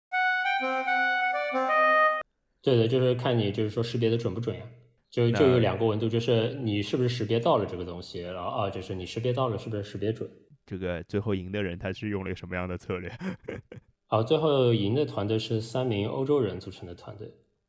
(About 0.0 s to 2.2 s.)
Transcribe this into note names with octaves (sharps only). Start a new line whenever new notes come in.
F#5
G5
C4
F#5
F#5
D5
C4
D#5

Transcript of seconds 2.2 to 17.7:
对的，就是看你就是说识别的准不准呀。就就有两个维度，就是你是不是识别到了这个东西，然后啊，就是你识别到了是不是识别准。这个最后赢的人他是用了一个什么样的策略？啊，最后赢的团队是三名欧洲人组成的团队，